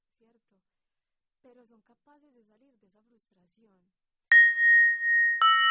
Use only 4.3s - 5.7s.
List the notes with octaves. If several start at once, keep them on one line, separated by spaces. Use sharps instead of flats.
A#6
E6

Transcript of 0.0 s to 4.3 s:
¿cierto? pero son capaces de salir de esa frustración,